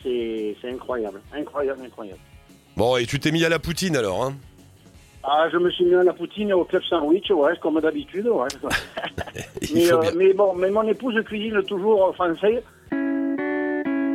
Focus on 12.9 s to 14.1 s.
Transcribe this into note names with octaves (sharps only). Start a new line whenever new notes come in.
C#4 E4
D4 F#4
C#4 E4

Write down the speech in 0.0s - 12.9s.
C'est incroyable, incroyable, incroyable. Bon, et tu t'es mis à la poutine alors, hein? Ah, je me suis mis à la poutine et au club sandwich, ouais, comme d'habitude, ouais. Mais, euh, mais bon, mais mon épouse cuisine toujours français,